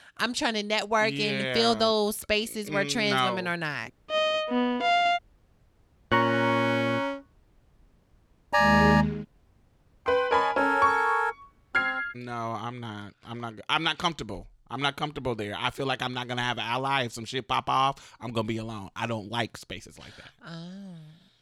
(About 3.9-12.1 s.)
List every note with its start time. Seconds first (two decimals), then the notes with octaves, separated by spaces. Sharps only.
4.10 D#5
4.49 B3
4.82 F5
6.12 A#2 C#4 A#5 C#6 F#6
8.53 D#2 G#3 D5 G#5 A#5
10.06 B4 G5 C6
10.31 A#4 C#5 D#5 G#5 A5 B5
10.56 C#4 A4 A#4 G#5
10.82 C#6
11.75 C4 F6 G#6 C7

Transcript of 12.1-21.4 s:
No, I'm not. I'm not. I'm not comfortable. I'm not comfortable there. I feel like I'm not gonna have an ally if some shit pop off. I'm gonna be alone. I don't like spaces like that. Ah.